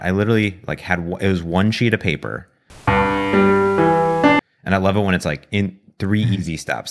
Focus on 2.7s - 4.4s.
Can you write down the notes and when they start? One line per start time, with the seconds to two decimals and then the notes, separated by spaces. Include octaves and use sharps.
2.87 G2
3.33 G3
3.78 E3
4.24 D4